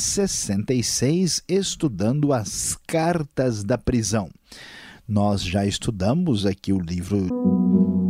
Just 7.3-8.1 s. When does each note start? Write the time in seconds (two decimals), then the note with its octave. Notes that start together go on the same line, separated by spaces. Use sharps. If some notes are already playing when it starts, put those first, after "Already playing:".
Already playing: B3
7.44 F#2
7.73 F#2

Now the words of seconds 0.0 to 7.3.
66, estudando as cartas da prisão. Nós já estudamos aqui o livro